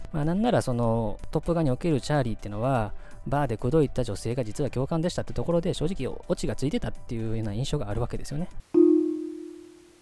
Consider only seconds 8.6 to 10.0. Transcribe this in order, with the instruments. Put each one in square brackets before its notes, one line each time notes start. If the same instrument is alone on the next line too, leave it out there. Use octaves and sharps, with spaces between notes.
[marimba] D#4 F4